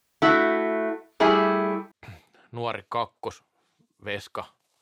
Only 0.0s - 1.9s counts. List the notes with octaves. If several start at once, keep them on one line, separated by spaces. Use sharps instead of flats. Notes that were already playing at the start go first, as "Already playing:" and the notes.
A3 E4 F#4
G3 A3 E4 G4 G#4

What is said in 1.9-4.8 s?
nuori kakkosveska,